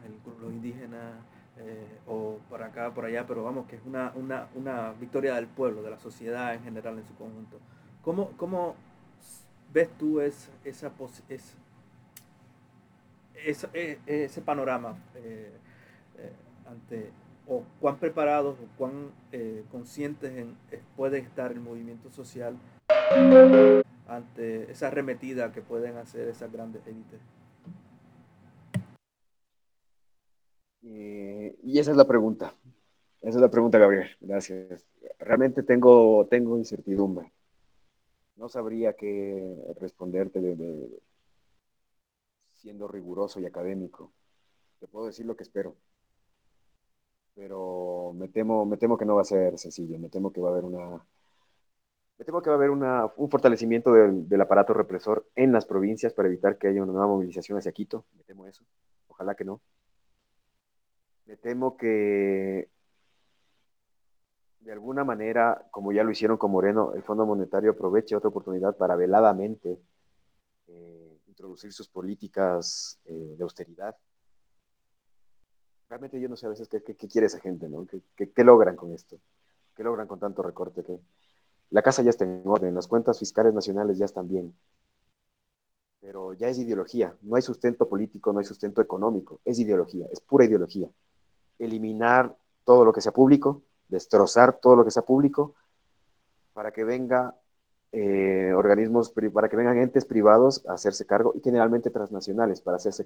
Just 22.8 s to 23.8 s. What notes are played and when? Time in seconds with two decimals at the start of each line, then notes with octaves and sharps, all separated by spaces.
22.90 D#5
23.11 F#3 C4 C#5
23.31 C5
23.53 G#4